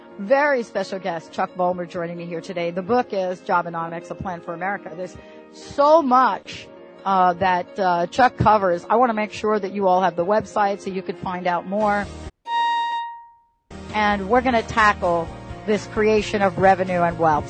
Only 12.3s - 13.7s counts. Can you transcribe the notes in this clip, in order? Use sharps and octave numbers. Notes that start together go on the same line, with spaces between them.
A#5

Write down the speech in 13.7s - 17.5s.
And we're going to tackle this creation of revenue and wealth.